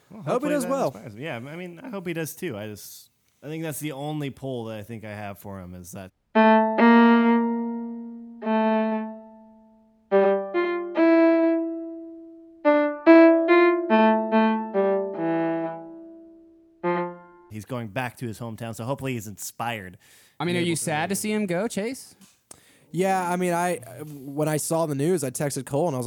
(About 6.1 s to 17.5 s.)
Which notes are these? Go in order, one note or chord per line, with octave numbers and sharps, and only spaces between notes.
A3
A#3
A3
G3
F4
E4
D4
E4
F4
A3
A3
G3
E3
F3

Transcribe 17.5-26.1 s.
he's going back to his hometown. So hopefully he's inspired. I mean, are you able sad to see him go, Chase? Yeah, I mean, I when I saw the news, I texted Cole and I was